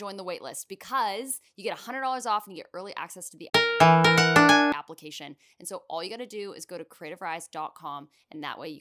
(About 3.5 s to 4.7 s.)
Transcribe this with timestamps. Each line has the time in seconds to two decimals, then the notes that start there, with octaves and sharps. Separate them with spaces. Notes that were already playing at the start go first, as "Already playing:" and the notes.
3.54 A#4
3.80 E3
4.04 A#4
4.17 F#5
4.36 D4
4.49 G#5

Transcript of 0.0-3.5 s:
join the waitlist because you get $100 off and you get early access to the